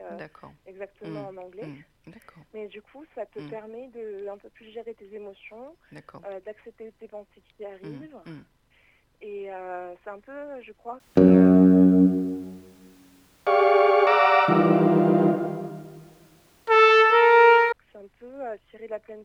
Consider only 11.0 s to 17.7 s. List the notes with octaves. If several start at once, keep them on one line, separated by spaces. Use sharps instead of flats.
F#2
G4 G#4 D5 F5 C#6
D5 F5 F#5 A#5 D6 E6
D#3 E3 G3 F4
A4
A#4